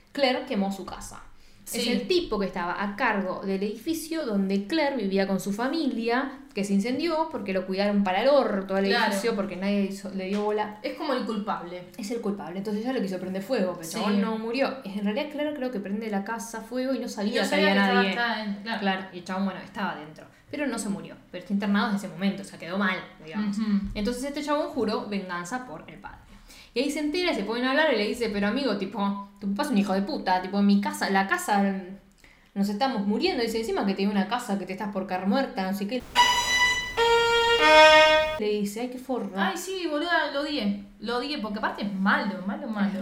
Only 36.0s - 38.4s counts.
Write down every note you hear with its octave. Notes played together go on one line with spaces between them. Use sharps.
B5
A#4
D#4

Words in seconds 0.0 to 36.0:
Claire quemó su casa. Es el tipo que estaba a cargo del edificio donde Claire vivía con su familia, que se incendió porque lo cuidaron para el orto al Claro. edificio porque nadie hizo- le dio bola. Es como el culpable. Es el culpable, entonces ella lo quiso prender fuego, pero el Sí. chabón no murió. En realidad Claire creo que prende la casa fuego y no sabía Y no sabía que nadie. en- claro. Claro, y el chabón, bueno, estaba dentro. Pero no se murió. Pero está internado desde ese momento, o sea, quedó mal, digamos. Entonces este chabón juró venganza por el padre. Y ahí se entera y se a hablar y le dice, pero amigo, tipo, tu papá es un hijo de puta, tipo, en mi casa, la casa, nos estamos muriendo. Dice, encima que tiene una casa que te estás por caer muerta, no sé qué,